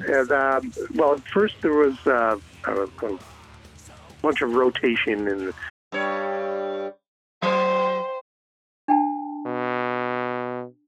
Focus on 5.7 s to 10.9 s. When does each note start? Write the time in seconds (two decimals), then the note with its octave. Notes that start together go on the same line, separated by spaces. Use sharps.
5.92 G2 G3 C#5
7.42 F#3 C5
8.88 D4 G5 A5
9.46 B2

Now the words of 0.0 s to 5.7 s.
Yeah. And, um, well, at first there was uh, a, a bunch of rotation in